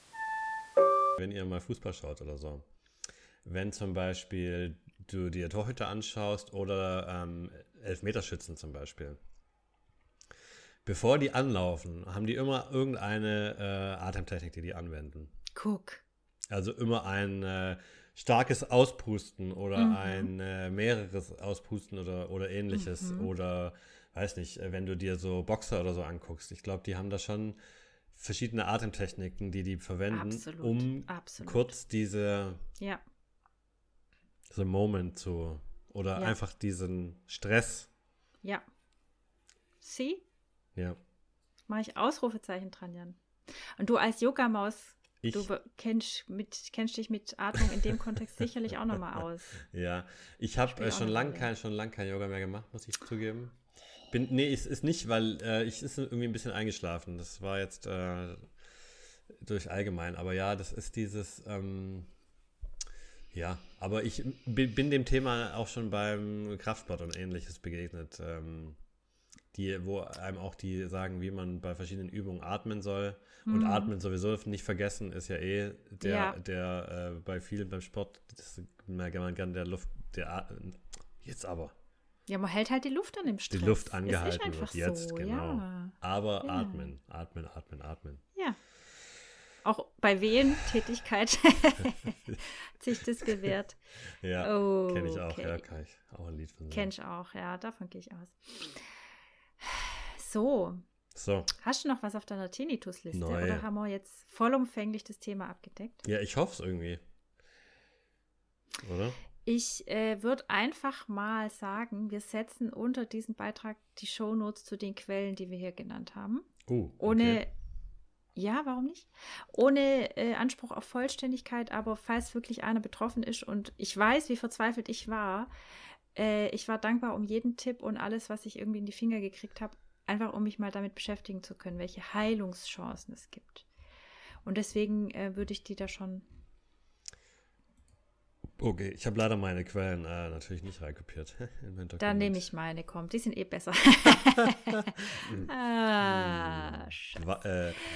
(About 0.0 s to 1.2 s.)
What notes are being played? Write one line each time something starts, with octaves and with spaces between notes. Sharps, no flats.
A5
G4 C#5 D6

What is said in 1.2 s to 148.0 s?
wenn ihr mal Fußball schaut oder so. Wenn zum Beispiel du dir Torhüter anschaust oder ähm, Elfmeterschützen zum Beispiel. Bevor die anlaufen, haben die immer irgendeine äh, Atemtechnik, die die anwenden. Guck. Also immer ein äh, starkes Auspusten oder mhm. ein äh, mehreres Auspusten oder, oder ähnliches. Mhm. Oder, weiß nicht, äh, wenn du dir so Boxer oder so anguckst. Ich glaube, die haben da schon verschiedene Atemtechniken, die die verwenden, Absolut. um Absolut. kurz diese ja. so Moment zu oder ja. einfach diesen Stress. Ja. Sie? Ja. Mache ich Ausrufezeichen dran, Jan. Und du als Yoga-Maus ich, du kennst, mit, kennst dich mit Atmung in dem Kontext sicherlich auch nochmal aus. Ja, ich habe äh, schon lange kein, schon lang kein Yoga mehr gemacht, muss ich zugeben. Bin, nee, es ist nicht, weil äh, ich ist irgendwie ein bisschen eingeschlafen. Das war jetzt äh, durch allgemein. Aber ja, das ist dieses, ähm, ja, aber ich bin, bin, dem Thema auch schon beim Kraftsport und ähnliches begegnet. Ähm, die, wo einem auch die sagen, wie man bei verschiedenen Übungen atmen soll. Mhm. Und atmen sowieso nicht vergessen, ist ja eh der, ja. der äh, bei vielen beim Sport, das merkt man gerne der Luft, der jetzt aber. Ja, man hält halt die Luft an dem Stress. Die Luft angehalten wird jetzt, so, genau. Ja. Aber ja. atmen, atmen, atmen, atmen. Ja. Auch bei Wehentätigkeit hat sich das bewährt. Ja, oh, kenne ich auch, okay. ja, kann ich auch ein Lied von. Kenn ich auch, ja, davon gehe ich aus. So. So. Hast du noch was auf deiner Tinnitus-Liste? Oder haben wir jetzt vollumfänglich das Thema abgedeckt? Ja, ich hoffe es irgendwie. Oder? Ich äh, würde einfach mal sagen, wir setzen unter diesen Beitrag die Shownotes zu den Quellen, die wir hier genannt haben. Uh, okay. Ohne, ja, warum nicht? Ohne äh, Anspruch auf Vollständigkeit, aber falls wirklich einer betroffen ist und ich weiß, wie verzweifelt ich war, äh, ich war dankbar um jeden Tipp und alles, was ich irgendwie in die Finger gekriegt habe, einfach um mich mal damit beschäftigen zu können, welche Heilungschancen es gibt. Und deswegen äh, würde ich die da schon. Okay, ich habe leider meine Quellen äh, natürlich nicht reinkopiert. Dann nehme ich meine, komm, die sind eh besser. ah, äh,